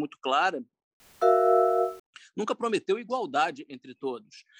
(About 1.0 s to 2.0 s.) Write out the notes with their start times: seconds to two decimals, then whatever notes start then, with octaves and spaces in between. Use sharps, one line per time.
1.21 F#4 A#4 E5 F5 E6